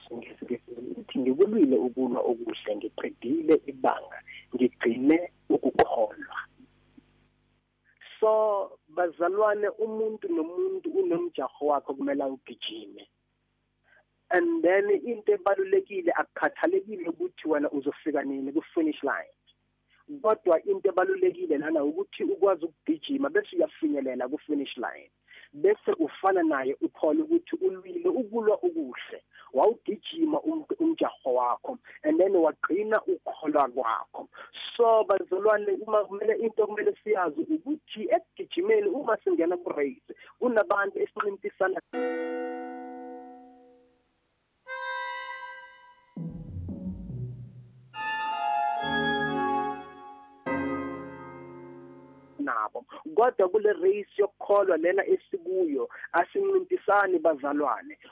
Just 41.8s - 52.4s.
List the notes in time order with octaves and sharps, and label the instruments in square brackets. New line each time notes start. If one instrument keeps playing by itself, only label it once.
[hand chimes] C4 E4 B4 F#5 A#6
[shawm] C5 [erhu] B5
[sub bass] E3
E1
F2
F#3
A1
B2
[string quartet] A5 D#6 F6
F5 G#5 A5
D#2 C#4 G#4 G#6
C#4 F#4 G#4
[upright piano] F2 C#3 C5 A#5 D#6 B6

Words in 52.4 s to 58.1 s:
nabo kodwa kule race yokukholwa lena esikuyo asincintisani bazalwane.